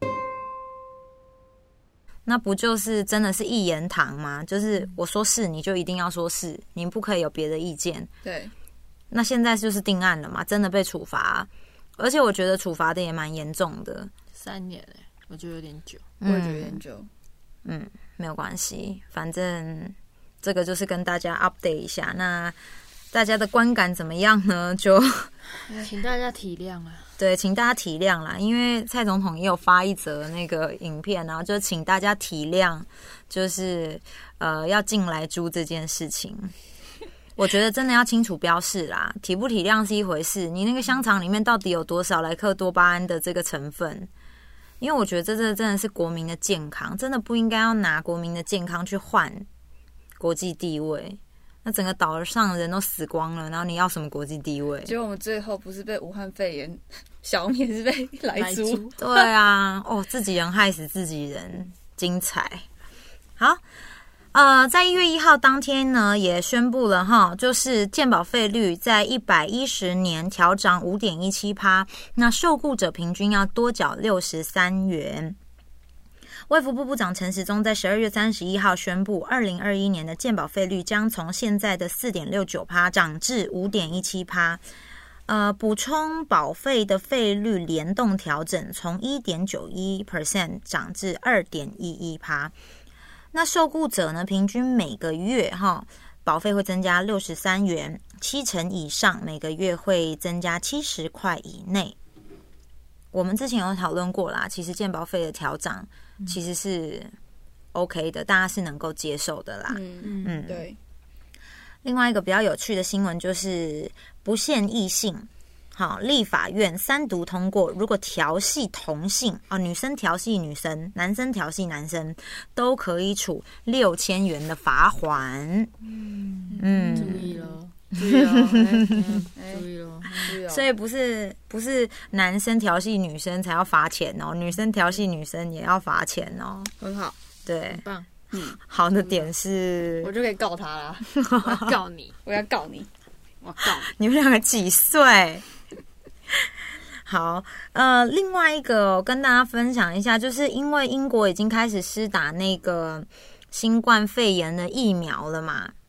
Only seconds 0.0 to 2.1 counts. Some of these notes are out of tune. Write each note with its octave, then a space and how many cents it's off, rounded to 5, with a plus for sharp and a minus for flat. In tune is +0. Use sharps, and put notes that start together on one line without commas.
C5 +0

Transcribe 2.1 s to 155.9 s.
那不就是真的是一言堂吗？就是我说是，你就一定要说是，你不可以有别的意见。对，那现在就是定案了嘛，真的被处罚，而且我觉得处罚的也蛮严重的。三年哎、我觉得有点久。我也觉得有点久。嗯，没有关系，反正 这个就是跟大家 update 一下。那大家的观感怎么样呢？就请大家体谅啊！对，请大家体谅啦，因为蔡总统也有发一则那个影片然后就请大家体谅，就是呃要进来租这件事情。我觉得真的要清楚标示啦，体不体谅是一回事，你那个香肠里面到底有多少莱克多巴胺的这个成分？因为我觉得这这真的是国民的健康，真的不应该要拿国民的健康去换国际地位。那整个岛上的人都死光了，然后你要什么国际地位？结果我们最后不是被武汉肺炎消灭，是被来猪。对啊，哦，自己人害死自己人，精彩。好，呃，在一月一号当天呢，也宣布了哈，就是健保费率在一百一十年调涨五点一七趴，那受雇者平均要多缴六十三元。卫福部部长陈时中在十二月三十一号宣布，二零二一年的健保费率将从现在的四点六九趴涨至五点一七趴。呃，补充保费的费率联动调整，从一点九一 percent 涨至二点一一趴。那受雇者呢，平均每个月哈保费会增加六十三元，七成以上每个月会增加七十块以内。我们之前有讨论过啦，其实健保费的调整其实是 OK 的，大家是能够接受的啦。嗯嗯嗯，对，另外一个比较有趣的新闻就是不限异性，好，立法院三读通过，如果调戏同性啊、女生调戏女生，男生调戏男生，都可以处六千元的罚款。嗯，注意喽，注意喽，注意喽。所以不是不是男生调戏女生才要罚钱哦，女生调戏女生也要罚钱哦。很好，对很，棒，好的点是我就可以告他啦。我要告你，我要告你。我告你。你们两个几岁？好，呃，另外一个、跟大家分享一下，就是因为英国已经开始施打那个新冠肺炎的疫苗了嘛，